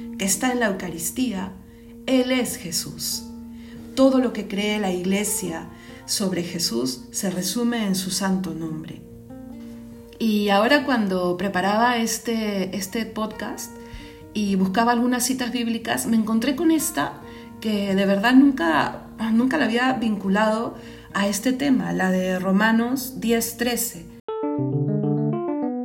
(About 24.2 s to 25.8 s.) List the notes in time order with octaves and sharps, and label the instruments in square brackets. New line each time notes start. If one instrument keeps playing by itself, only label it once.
[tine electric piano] A4
D4
C3
D3
G#3
D3
A3
F4
D4
B3